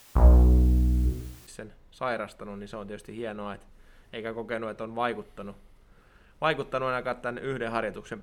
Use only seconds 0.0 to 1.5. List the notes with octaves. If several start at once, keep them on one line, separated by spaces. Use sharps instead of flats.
B1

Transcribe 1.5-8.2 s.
sen sairastanut, niin se on tietysti hienoa, että eikä kokenut, että on vaikuttanut, vaikuttanut ainakaan tämän yhden harjoituksen